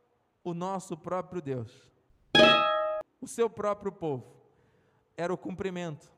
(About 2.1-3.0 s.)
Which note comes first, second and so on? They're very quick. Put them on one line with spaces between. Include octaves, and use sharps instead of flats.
G#5 D#5 E5